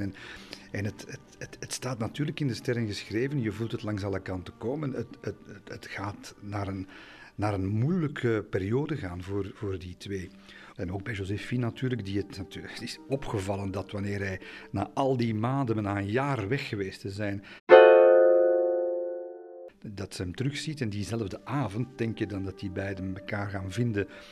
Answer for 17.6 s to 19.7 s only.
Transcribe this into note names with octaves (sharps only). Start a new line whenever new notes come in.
F4 F#4 A4 C5 D#5 F#5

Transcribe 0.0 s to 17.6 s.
En, en het, het, het, het, staat natuurlijk in de sterren geschreven, je voelt het langs alle kanten komen. Het, het, het, gaat naar een, naar een moeilijke periode gaan voor, voor die twee. En ook bij Josephine natuurlijk, die het, het is opgevallen dat wanneer hij na al die maanden, na een jaar weg geweest te zijn,